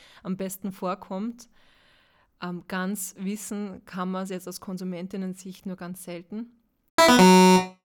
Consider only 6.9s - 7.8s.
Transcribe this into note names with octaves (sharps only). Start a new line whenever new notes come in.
E4
B3
F#3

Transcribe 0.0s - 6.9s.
am besten vorkommt. Ähm, ganz wissen kann man es jetzt aus Konsumentinnen-Sicht nur ganz selten.